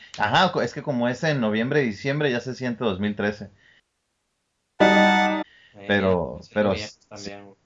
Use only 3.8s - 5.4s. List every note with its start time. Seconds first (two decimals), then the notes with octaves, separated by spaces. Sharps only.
4.80 G3 D#4 F#5 A5